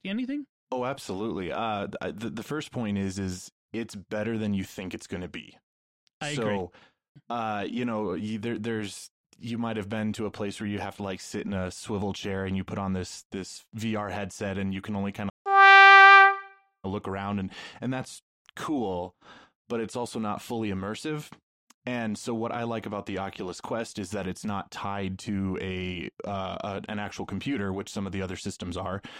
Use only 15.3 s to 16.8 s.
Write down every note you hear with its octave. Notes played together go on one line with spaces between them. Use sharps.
G4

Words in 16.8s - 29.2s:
of look around and and that's cool, but it's also not fully immersive. And so what I like about the Oculus Quest is that it's not tied to a, uh, a an actual computer, which some of the other systems are.